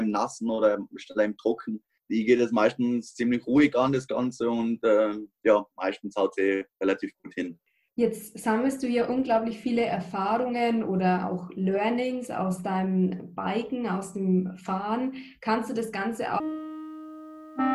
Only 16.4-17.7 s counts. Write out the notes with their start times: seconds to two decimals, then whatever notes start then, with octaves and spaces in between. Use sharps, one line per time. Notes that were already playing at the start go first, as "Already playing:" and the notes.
Already playing: D#4
17.58 C4 D4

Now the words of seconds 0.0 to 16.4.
im Nassen oder schneller im Trocken. Ich gehe das meistens ziemlich ruhig an, das Ganze, und äh, ja, meistens haut sie relativ gut hin. Jetzt sammelst du ja unglaublich viele Erfahrungen oder auch Learnings aus deinem Biken, aus dem Fahren. Kannst du das Ganze